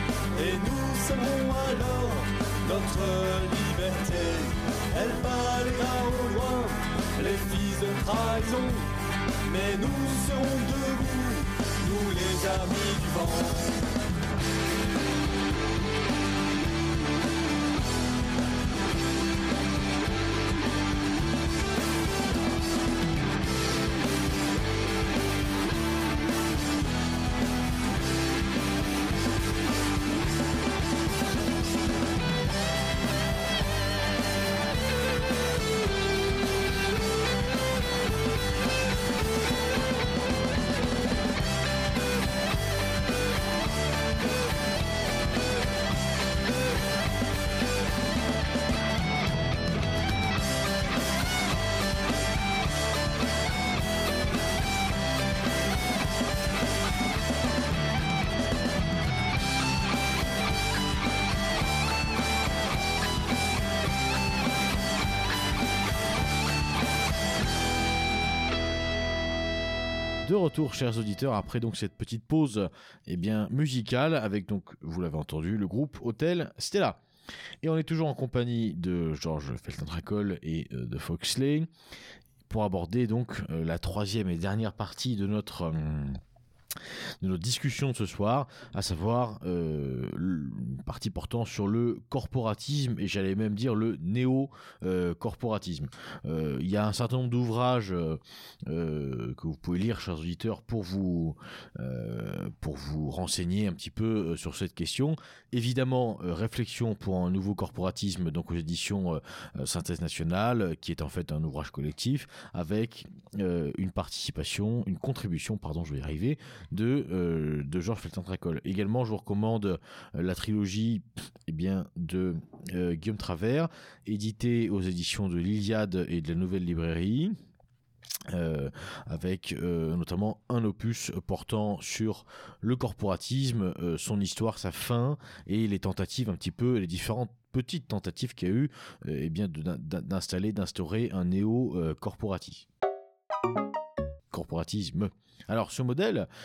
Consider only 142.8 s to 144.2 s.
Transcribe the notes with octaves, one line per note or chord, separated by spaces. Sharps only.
G4 C#5 D#5 E5 F#5
D#5 G5 B5 D#6
A#2 F#4 A#5 D6 D7
G#3 C#4 G#4 C#5
D#5 A#5
D2 C#5 A6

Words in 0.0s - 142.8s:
et nous serons alors notre liberté. Elle balayera au loin les fils de trahison, mais nous serons debout, nous les amis du vent. De retour, chers auditeurs, après donc cette petite pause eh bien, musicale avec donc, vous l'avez entendu, le groupe Hôtel Stella. Et on est toujours en compagnie de Georges Feltentracol et euh, de Foxley pour aborder donc euh, la troisième et dernière partie de notre hum, de notre discussion de ce soir, à savoir euh, une partie portant sur le corporatisme et j'allais même dire le néo-corporatisme. Euh, il y a un certain nombre d'ouvrages euh, que vous pouvez lire, chers auditeurs, pour vous pour vous renseigner un petit peu sur cette question. Évidemment, réflexion pour un nouveau corporatisme, donc aux éditions Synthèse nationale, qui est en fait un ouvrage collectif avec une participation, une contribution, pardon, je vais y arriver, de euh, de Georges Feltentracol. Également, je vous recommande euh, la trilogie, eh bien, de euh, Guillaume Travers, éditée aux éditions de l'Iliade et de la Nouvelle Librairie. euh, avec euh, notamment un opus portant sur le corporatisme, euh, son histoire, sa fin et les tentatives un petit peu, les différentes petites tentatives qu'il y a eu euh, eh bien d'installer, d'instaurer un néo-corporatisme.